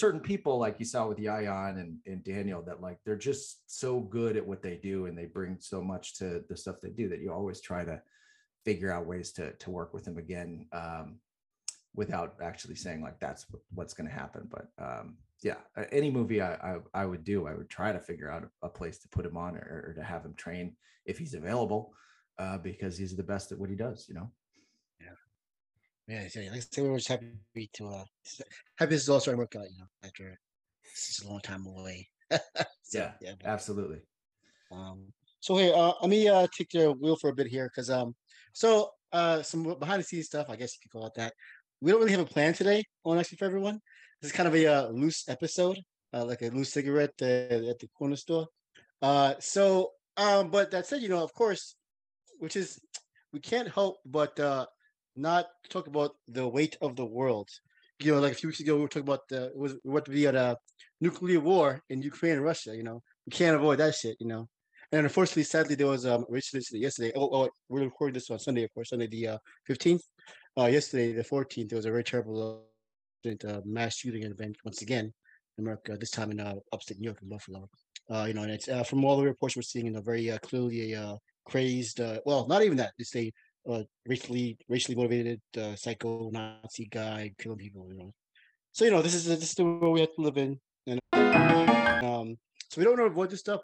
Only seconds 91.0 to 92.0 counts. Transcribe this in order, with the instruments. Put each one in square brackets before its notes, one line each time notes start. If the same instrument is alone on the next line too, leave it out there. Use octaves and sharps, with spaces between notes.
[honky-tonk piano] G#3 B3 F4
B2 D#3 E3 E5 D#7
E3
A#3 D5 G#5
G6 G#6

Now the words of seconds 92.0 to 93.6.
um, so we don't want to avoid this stuff.